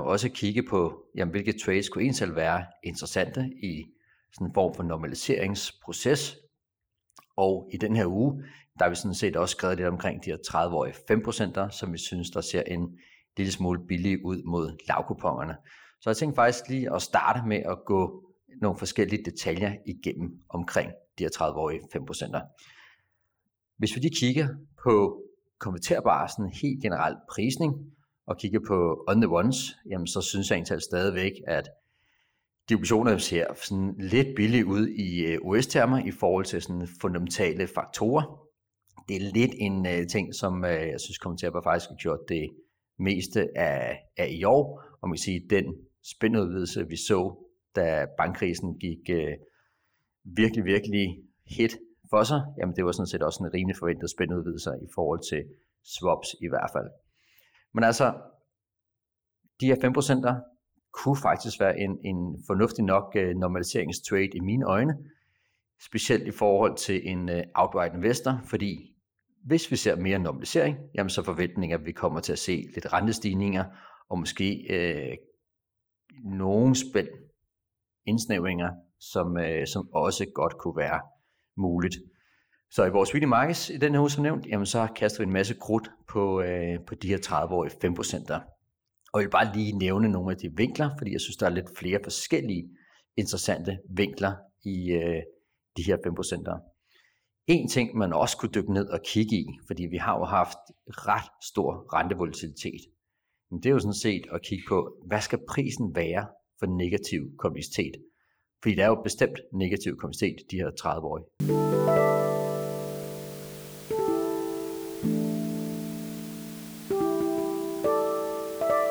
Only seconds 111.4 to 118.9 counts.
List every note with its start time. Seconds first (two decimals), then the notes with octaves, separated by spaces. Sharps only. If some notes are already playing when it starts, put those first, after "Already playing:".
Already playing: D3 G3 B3
111.49 E4 A4
111.72 G4 B4
111.88 E5
111.96 A4 D5
113.91 A4
113.99 G4
114.08 E4
115.03 E3 A3 D4
116.91 G4
117.01 E4
117.21 E4
117.38 G4
117.84 A4 D5
118.61 E5
118.70 D5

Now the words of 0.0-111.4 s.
jo også kigge på, jamen, hvilke trades kunne egentlig være interessante i sådan en form for normaliseringsproces. Og i den her uge, der har vi sådan set også skrevet lidt omkring de her 30-årige 5%, som vi synes, der ser en lille smule billig ud mod lavkupongerne. Så jeg tænkte faktisk lige at starte med at gå nogle forskellige detaljer igennem omkring de her 30-årige 5%. Hvis vi lige kigger på konverterbar sådan helt generelt prisning, og kigger på on the ones, jamen så synes jeg egentlig stadigvæk, at de ser sådan lidt billige ud i øh, US-termer i forhold til sådan fundamentale faktorer. Det er lidt en uh, ting, som uh, jeg synes kommenterer faktisk har gjort det meste af, af i år. Og man kan sige, den spændudvidelse, vi så, da bankkrisen gik uh, virkelig, virkelig hit for sig, jamen det var sådan set også en rimelig forventet spændudvidelse i forhold til swaps i hvert fald. Men altså, de her 5% kunne faktisk være en, en fornuftig nok øh, normaliseringstrade i mine øjne, specielt i forhold til en uh, outright investor, fordi hvis vi ser mere normalisering, jamen så forventninger, at vi kommer til at se lidt rentestigninger, og måske øh, nogle spænd indsnævringer, som, øh, som også godt kunne være muligt. Så i vores Weekly Markets i den her uge, som nævnt, jamen så kaster vi en masse krudt på, øh, på de her 30-årige 5%'er. Og jeg vil bare lige nævne nogle af de vinkler, fordi jeg synes, der er lidt flere forskellige interessante vinkler i øh, de her 5%'er. En ting, man også kunne dykke ned og kigge i, fordi vi har jo haft ret stor rentevolatilitet, men det er jo sådan set at kigge på, hvad skal prisen være for negativ komplicitet? Fordi der er jo bestemt negativ komplicitet, de her 30-årige